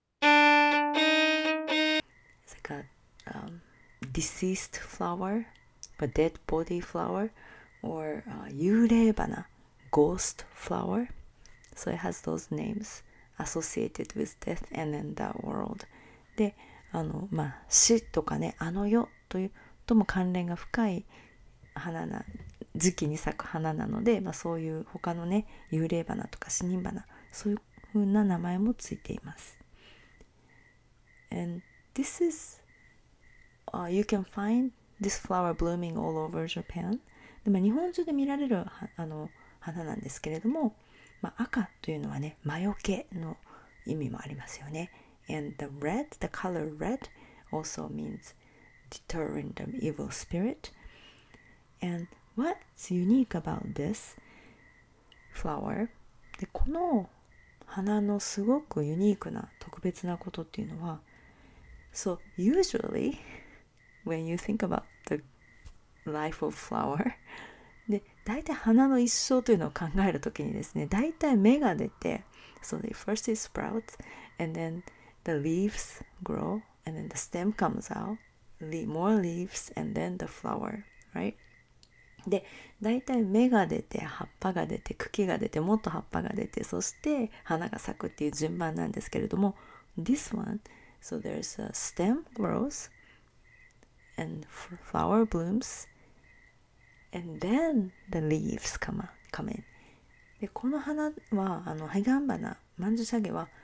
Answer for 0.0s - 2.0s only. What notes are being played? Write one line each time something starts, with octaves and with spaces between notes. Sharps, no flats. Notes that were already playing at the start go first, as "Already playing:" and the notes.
D4
D#4
D#4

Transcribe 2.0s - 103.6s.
It's like a um, deceased flower, a dead body flower, or uh, Yurebana, ghost flower. So it has those names associated with death and then that world. で、あの、まあ、死とかね、あの世というとも関連が深い花な、時期に咲く花なので、まあ、そういう他のね、幽霊花とか死人花、そういう風な名前もついています。This is uh, you can find this flower blooming all over Japan で、まあ、日本中で見られるあの花なんですけれども、まあ、赤というのはね魔除けの意味もありますよね and the red the color red also means deterring the evil spirit and what's unique about this flower でこの花のすごくユニークな特別なことっていうのは So usually when you think about the life of flower で大体花の一生というのを考えるときにですね大体芽が出て So the first is sprouts and then the leaves grow and then the stem comes out more leaves and then the flower right で大体芽が出て葉っぱが出て茎が出てもっと葉っぱが出てそして花が咲くっていう順番なんですけれども This one so there's a stem grows and flower blooms and then the leaves come, come in でこの花はあのハイガンバナマンジュシャゲは